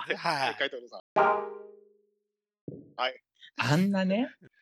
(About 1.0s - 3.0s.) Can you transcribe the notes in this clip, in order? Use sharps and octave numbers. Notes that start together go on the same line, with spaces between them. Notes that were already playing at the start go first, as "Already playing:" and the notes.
G#3 G4 A#4